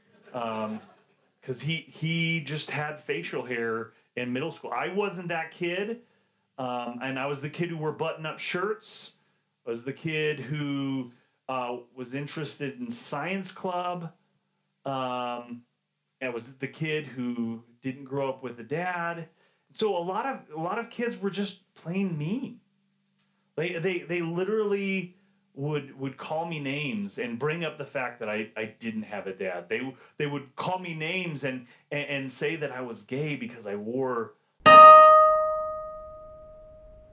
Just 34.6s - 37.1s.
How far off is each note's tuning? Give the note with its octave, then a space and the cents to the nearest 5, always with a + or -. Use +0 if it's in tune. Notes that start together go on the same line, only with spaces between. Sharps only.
D#5 +0 A#5 +0